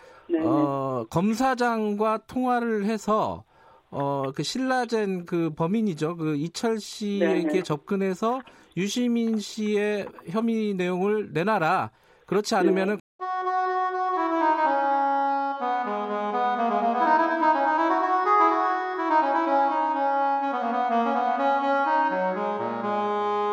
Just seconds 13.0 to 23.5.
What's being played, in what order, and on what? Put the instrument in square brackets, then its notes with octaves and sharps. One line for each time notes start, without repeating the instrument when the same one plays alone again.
[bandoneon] F#4
F#4
F#4
F#4
F#4
E4
E4
D#4
D#4
C#4
B3
G#3
G#3
B3
A#3
G#3
A#3
B3
E4
D#4
E4
E4
D#4
C#4
D#4
E4
F#4
F#4
G#4
E4
F#4
E4
D#4
C#4
E4
C#4
D#4
C#4
C#4
B3
A#3
B3
A#3
C#4
B3
C#4
C#4
D#4
F#3
G#3
A#2
G#3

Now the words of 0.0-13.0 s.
네. 어, 검사장과 통화를 해서 어, 그 신라젠 그 범인이죠. 그 이철 씨에게 네, 네. 접근해서 유시민 씨의 혐의 내용을 내놔라. 그렇지 않으면은 네.